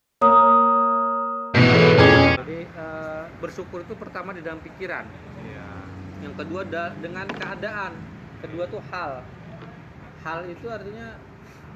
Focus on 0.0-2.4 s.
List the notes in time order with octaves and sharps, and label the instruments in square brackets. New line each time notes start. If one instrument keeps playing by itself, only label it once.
[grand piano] A#3 [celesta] C#5 A#5 D#6
[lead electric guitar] G#2 E3 [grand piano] B2 B3
[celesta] G#4 A4 C#5
[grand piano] F2 G#4 G#6 [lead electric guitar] C#4 [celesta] D6 C7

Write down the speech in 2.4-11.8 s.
Jadi eh, bersyukur itu pertama di dalam pikiran. Iya. yang kedua da- dengan keadaan. Kedua tuh hal. Hal itu artinya